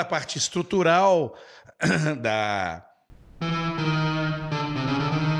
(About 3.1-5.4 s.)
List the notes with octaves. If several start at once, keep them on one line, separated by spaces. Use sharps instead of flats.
E3
D#3
D3
C3
C#3
D3
D#3